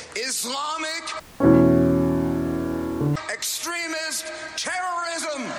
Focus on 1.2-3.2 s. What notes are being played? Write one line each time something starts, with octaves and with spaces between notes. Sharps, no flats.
E2 B2 A3 C#4
D3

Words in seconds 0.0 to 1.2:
Islamic